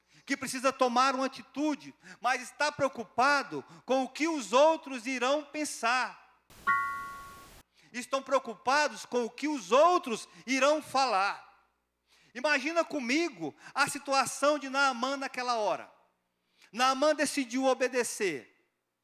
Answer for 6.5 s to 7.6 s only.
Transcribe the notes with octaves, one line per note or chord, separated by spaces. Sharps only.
C#6 F6 F#6 A#6 B6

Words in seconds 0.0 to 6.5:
que precisa tomar uma atitude, mas está preocupado com o que os outros irão pensar.